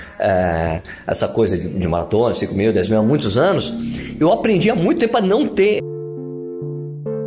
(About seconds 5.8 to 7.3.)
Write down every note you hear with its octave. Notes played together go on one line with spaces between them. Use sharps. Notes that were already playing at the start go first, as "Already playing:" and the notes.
Already playing: D3 F4 A4
C4
D3
A3 A4 C5